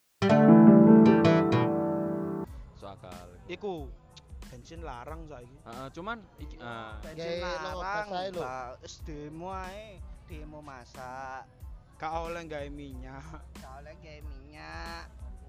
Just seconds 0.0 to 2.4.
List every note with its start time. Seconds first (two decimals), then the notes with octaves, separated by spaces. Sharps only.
0.22 G3
0.29 D3 A3
0.48 E3
0.67 G3
0.87 A3
1.06 G3 A3
1.25 E3
1.52 B2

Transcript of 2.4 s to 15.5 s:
Masuk akal. Iku bensin larang saiki. Heeh, cuman iki ah, bensin larang. Wis demo ae demo masak Gak oleh gawe minyak. soalnya kayak minyak ya